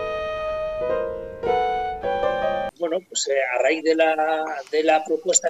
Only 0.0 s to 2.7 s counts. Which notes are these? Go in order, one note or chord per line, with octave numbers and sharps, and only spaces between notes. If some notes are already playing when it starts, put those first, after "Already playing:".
Already playing: A4 B4 D#5
B4
A#4 C5
A#4
A4 B4 F#5
B4 C#5 G5
C5 D5
C#5 D#5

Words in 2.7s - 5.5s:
bueno, pues eh, a raíz de la, de la propuesta